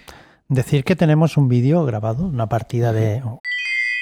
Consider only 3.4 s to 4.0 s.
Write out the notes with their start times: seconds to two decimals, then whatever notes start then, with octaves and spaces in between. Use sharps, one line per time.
3.45 B6
3.52 G7
3.58 D#7
3.65 C7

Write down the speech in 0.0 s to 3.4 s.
Decir que tenemos un vídeo grabado, una partida de